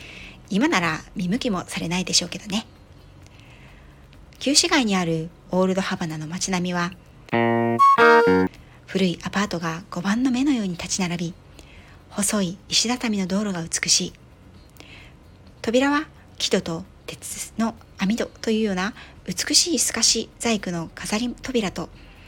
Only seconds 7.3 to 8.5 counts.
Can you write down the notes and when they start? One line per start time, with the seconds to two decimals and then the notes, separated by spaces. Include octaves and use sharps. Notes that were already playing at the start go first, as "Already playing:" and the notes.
7.34 A#2
7.79 C#6
7.98 A#3 C#4 D#4 A#4
8.27 F#2